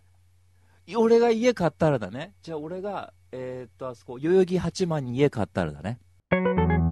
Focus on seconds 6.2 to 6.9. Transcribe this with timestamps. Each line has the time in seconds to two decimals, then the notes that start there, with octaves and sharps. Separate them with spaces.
6.32 F#3 C#5
6.45 B4
6.57 E2 A4
6.70 G#4